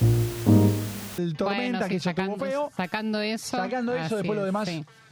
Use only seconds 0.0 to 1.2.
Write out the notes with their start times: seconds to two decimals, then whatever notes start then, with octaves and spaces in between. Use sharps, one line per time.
0.01 A#1
0.46 G#2 G3 A#3 D#4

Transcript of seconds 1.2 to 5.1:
tormenta, Bueno, que sí, sacando- feo. Sacando eso. Sacando eso, después lo demás, sí.